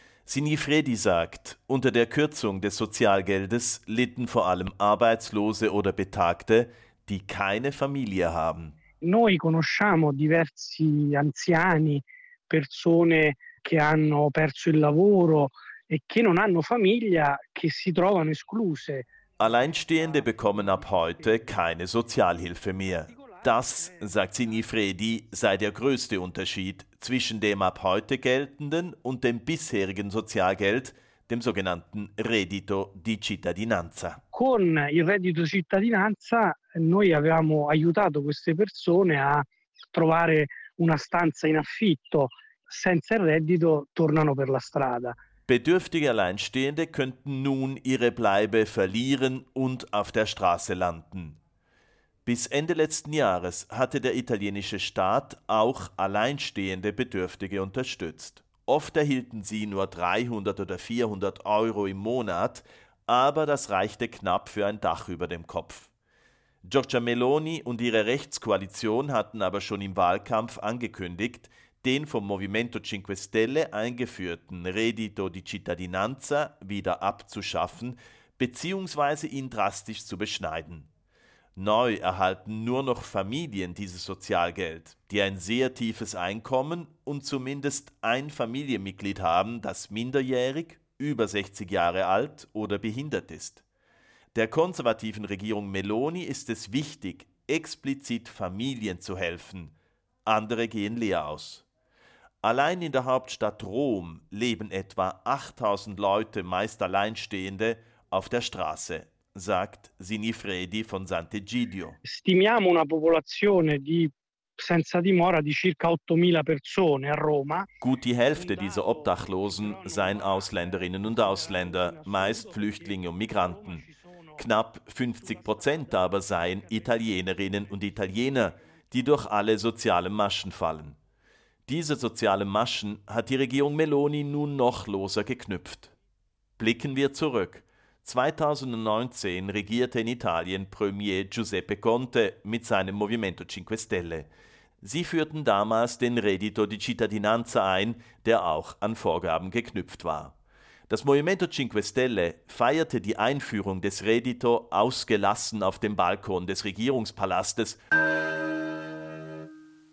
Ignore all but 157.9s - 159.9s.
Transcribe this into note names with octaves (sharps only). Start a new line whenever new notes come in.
D#2 G6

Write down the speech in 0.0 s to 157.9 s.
Sinifredi sagt, unter der Kürzung des Sozialgeldes litten vor allem Arbeitslose oder Betagte, die keine Familie haben. Noi conosciamo diversi anziani, persone che hanno perso il lavoro e che non hanno famiglia, che si trovano escluse. Alleinstehende bekommen ab heute keine Sozialhilfe mehr. Das, sagt Sinifredi, sei der größte Unterschied zwischen dem ab heute geltenden und dem bisherigen Sozialgeld, dem sogenannten Reddito di cittadinanza. Con il reddito cittadinanza noi avevamo aiutato queste persone a trovare una stanza in affitto. Senza il reddito tornano per la strada. Bedürftige Alleinstehende könnten nun ihre Bleibe verlieren und auf der Straße landen. Bis Ende letzten Jahres hatte der italienische Staat auch alleinstehende Bedürftige unterstützt. Oft erhielten sie nur 300 oder 400 Euro im Monat, aber das reichte knapp für ein Dach über dem Kopf. Giorgia Meloni und ihre Rechtskoalition hatten aber schon im Wahlkampf angekündigt, den vom Movimento Cinque Stelle eingeführten Reddito di Cittadinanza wieder abzuschaffen bzw. ihn drastisch zu beschneiden. Neu erhalten nur noch Familien dieses Sozialgeld, die ein sehr tiefes Einkommen und zumindest ein Familienmitglied haben, das minderjährig, über 60 Jahre alt oder behindert ist. Der konservativen Regierung Meloni ist es wichtig, explizit Familien zu helfen. Andere gehen leer aus. Allein in der Hauptstadt Rom leben etwa 8000 Leute, meist Alleinstehende, auf der Straße sagt Sinifredi von Sant'Egidio. Stimiamo una popolazione di senza dimora di circa 8.000 persone a Roma. Gut die Hälfte dieser Obdachlosen seien Ausländerinnen und Ausländer, meist Flüchtlinge und Migranten. Knapp 50 Prozent aber seien Italienerinnen und Italiener, die durch alle sozialen Maschen fallen. Diese sozialen Maschen hat die Regierung Meloni nun noch loser geknüpft. Blicken wir zurück. 2019 regierte in Italien Premier Giuseppe Conte mit seinem Movimento Cinque Stelle. Sie führten damals den Reddito di Cittadinanza ein, der auch an Vorgaben geknüpft war. Das Movimento Cinque Stelle feierte die Einführung des Reddito ausgelassen auf dem Balkon des Regierungspalastes